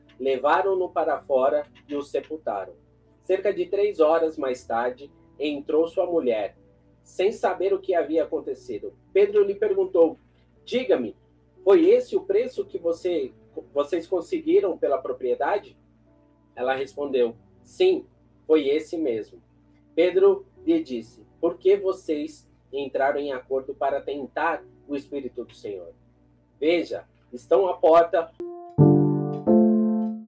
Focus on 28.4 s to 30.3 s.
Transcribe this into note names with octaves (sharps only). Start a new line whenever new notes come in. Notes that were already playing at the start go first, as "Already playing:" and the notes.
Already playing: F4
D3 G3 D4 F4
A3 F4 C5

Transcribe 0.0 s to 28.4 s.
levaram-no para fora e o sepultaram. Cerca de três horas mais tarde, entrou sua mulher, sem saber o que havia acontecido. Pedro lhe perguntou: Diga-me, foi esse o preço que você, vocês conseguiram pela propriedade? Ela respondeu: Sim, foi esse mesmo. Pedro lhe disse: Por que vocês entraram em acordo para tentar o Espírito do Senhor? Veja, estão à porta